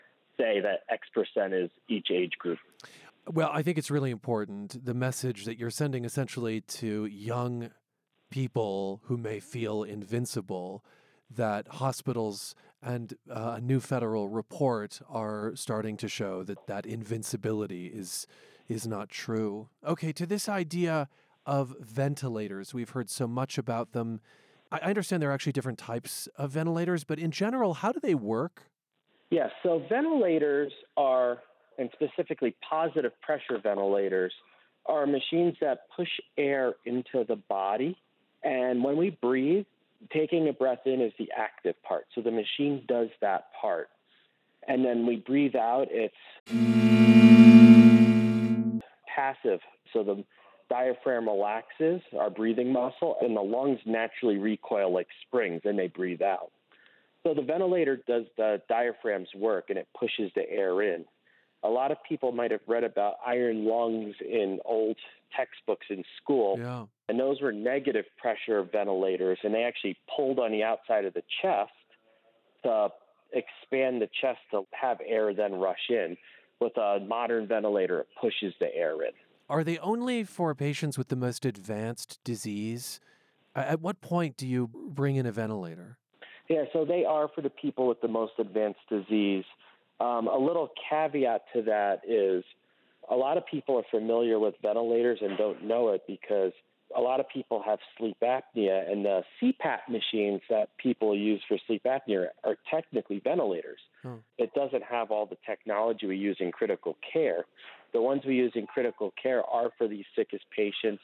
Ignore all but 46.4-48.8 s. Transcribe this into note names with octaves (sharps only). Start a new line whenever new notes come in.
A#2 A3 A#3